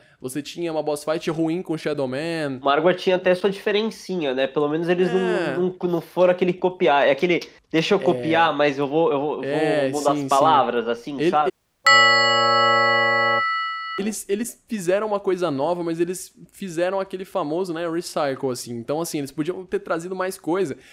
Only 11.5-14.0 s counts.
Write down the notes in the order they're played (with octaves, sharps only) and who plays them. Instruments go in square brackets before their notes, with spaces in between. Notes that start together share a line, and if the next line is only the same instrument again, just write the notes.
[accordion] A#2 C#5 G#5 [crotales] E6 B6